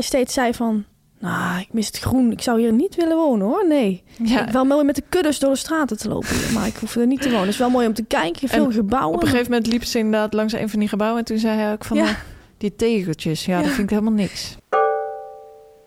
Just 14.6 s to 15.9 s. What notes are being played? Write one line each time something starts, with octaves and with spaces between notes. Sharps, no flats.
A4 C5 D5 G5 D6